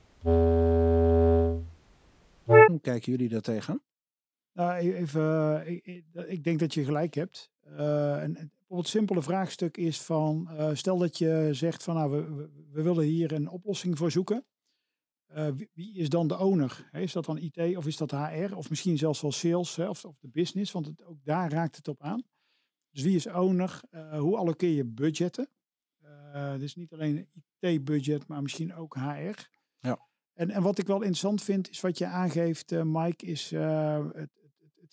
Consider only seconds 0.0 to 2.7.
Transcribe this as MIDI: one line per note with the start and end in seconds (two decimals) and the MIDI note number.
0.24 1.72 40
2.49 2.60 46
2.49 2.63 69